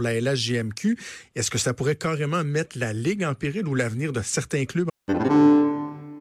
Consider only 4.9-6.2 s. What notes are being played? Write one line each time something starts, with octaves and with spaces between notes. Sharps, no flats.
G2
F2
A2
C3
D3